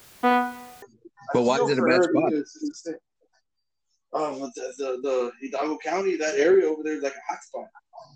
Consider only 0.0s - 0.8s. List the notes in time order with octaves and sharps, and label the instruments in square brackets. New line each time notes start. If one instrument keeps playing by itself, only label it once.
[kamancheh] B3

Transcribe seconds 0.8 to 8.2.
I But why is it a bad spot? because it's- it's- Um, the, the the Hidalgo County, that area over there is like a hot spot.